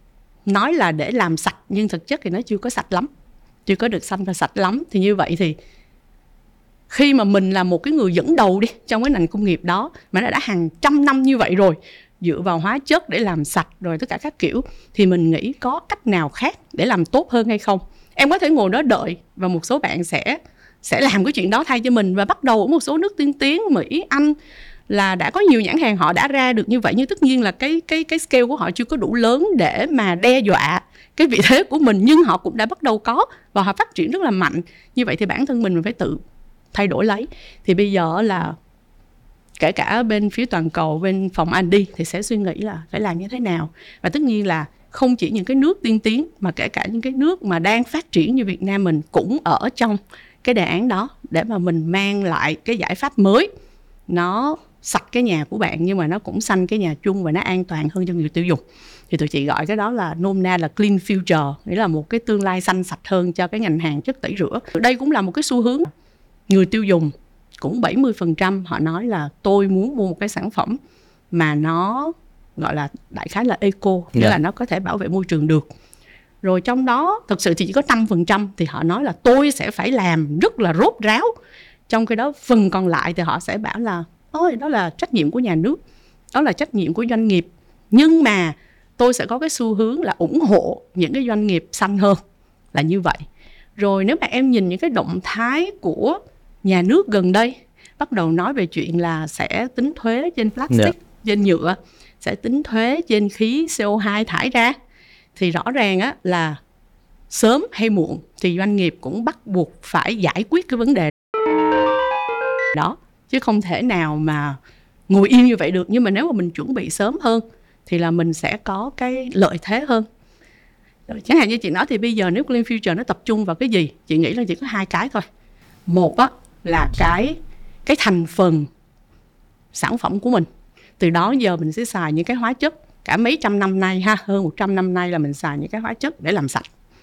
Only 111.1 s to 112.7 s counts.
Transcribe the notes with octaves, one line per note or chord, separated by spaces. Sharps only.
A4
D#4
A#5
C5
D6
B5
G#5
A#4
C5
B6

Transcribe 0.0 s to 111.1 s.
nói là để làm sạch, nhưng thực chất thì nó chưa có sạch lắm, chưa có được xanh và sạch lắm. Thì như vậy thì khi mà mình là một cái người dẫn đầu đi trong cái nền công nghiệp đó, mà nó đã hàng trăm năm như vậy rồi, dựa vào hóa chất để làm sạch rồi tất cả các kiểu, thì mình nghĩ có cách nào khác để làm tốt hơn hay không? Em có thể ngồi đó đợi và một số bạn sẽ sẽ làm cái chuyện đó thay cho mình. Và bắt đầu ở một số nước tiên tiến, mỹ, anh, là đã có nhiều nhãn hàng họ đã ra được như vậy. Nhưng tất nhiên là cái cái cái scale của họ chưa có đủ lớn để mà đe dọa cái vị thế của mình. Nhưng họ cũng đã bắt đầu có và họ phát triển rất là mạnh. Như vậy thì bản thân mình mình phải tự thay đổi lấy. Thì bây giờ là kể cả bên phía toàn cầu, bên phòng anh đi, thì sẽ suy nghĩ là phải làm như thế nào. Và tất nhiên là không chỉ những cái nước tiên tiến, mà kể cả những cái nước mà đang phát triển như Việt Nam mình cũng ở trong cái đề án đó để mà mình mang lại cái giải pháp mới nó sạch cái nhà của bạn nhưng mà nó cũng xanh cái nhà chung và nó an toàn hơn cho người tiêu dùng thì tụi chị gọi cái đó là nôm na là clean future nghĩa là một cái tương lai xanh sạch hơn cho cái ngành hàng chất tẩy rửa đây cũng là một cái xu hướng người tiêu dùng cũng 70% họ nói là tôi muốn mua một cái sản phẩm mà nó gọi là đại khái là eco nghĩa yeah. Dạ. là nó có thể bảo vệ môi trường được rồi trong đó thực sự thì chỉ có 5% thì họ nói là tôi sẽ phải làm rất là rốt ráo trong cái đó phần còn lại thì họ sẽ bảo là ôi đó là trách nhiệm của nhà nước đó là trách nhiệm của doanh nghiệp nhưng mà tôi sẽ có cái xu hướng là ủng hộ những cái doanh nghiệp xanh hơn là như vậy rồi nếu mà em nhìn những cái động thái của nhà nước gần đây bắt đầu nói về chuyện là sẽ tính thuế trên plastic yeah. Dạ. trên nhựa sẽ tính thuế trên khí CO2 thải ra thì rõ ràng á là sớm hay muộn thì doanh nghiệp cũng bắt buộc phải giải quyết cái vấn đề